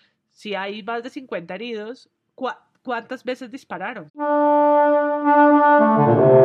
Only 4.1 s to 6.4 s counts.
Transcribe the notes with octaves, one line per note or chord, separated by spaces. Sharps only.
D4
D4
D4
A3
D3
A#2
C3